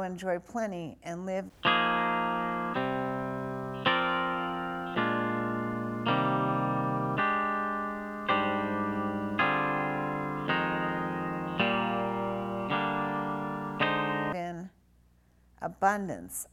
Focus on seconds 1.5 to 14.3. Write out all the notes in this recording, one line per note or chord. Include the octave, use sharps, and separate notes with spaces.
F3 A#3 D#4 G#4
C3 G3 C4
F3 C4 F4 A#4 D5
A#2 G#3 D4 F4
C3 D#3 G3 A#3
G#3 D4 G4
G#2 G3 D4 G4 C5
D3 G3 C4 F4 G#4
F2 D#3 G#3 D#4
A#2 G3 A#3
D3 G3 A#3 D4
D3 G#3 D#4 G#4 C5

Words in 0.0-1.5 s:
enjoy plenty and live